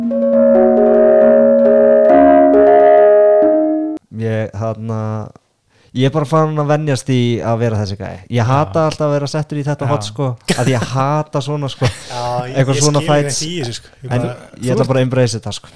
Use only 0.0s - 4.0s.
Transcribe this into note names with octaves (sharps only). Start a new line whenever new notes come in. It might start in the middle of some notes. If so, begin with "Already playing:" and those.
Already playing: A#3
C#5
C#5
A#3 D#5
F#4 F#5
G#4 D#5
C#5
D#5
A#3 C#5
C#5
G#4 D#5
D#5
C#4 F4 F5
G#4 D#5
F5
D#5
G#4
D#4